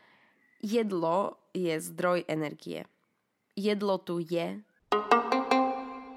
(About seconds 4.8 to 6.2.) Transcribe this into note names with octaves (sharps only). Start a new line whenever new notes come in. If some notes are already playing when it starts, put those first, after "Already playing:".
G#3
A#3
C4
C4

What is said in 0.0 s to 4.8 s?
Jedlo je zdroj energie. Jedlo tu je,